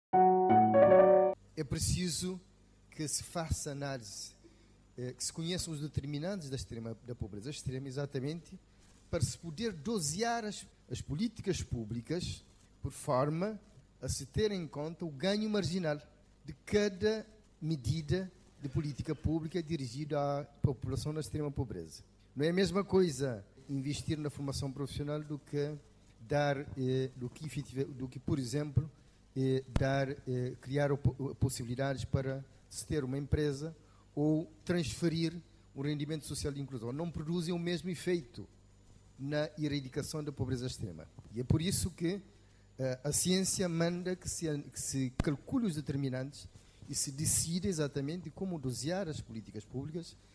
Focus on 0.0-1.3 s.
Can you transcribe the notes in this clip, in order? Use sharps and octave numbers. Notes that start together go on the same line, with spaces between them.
F#3 F#5
A2 F#5
C#5
D5
F#3 C#5
D5